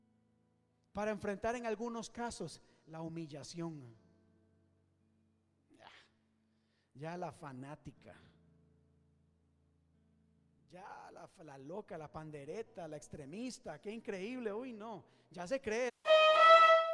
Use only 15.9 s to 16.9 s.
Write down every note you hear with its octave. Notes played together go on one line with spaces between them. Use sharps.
D#5
E5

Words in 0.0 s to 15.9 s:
para enfrentar en algunos casos la humillación. Ya, la fanática, ya la, la, loca, la pandereta, la extremista, qué increíble, uy no, ya se cree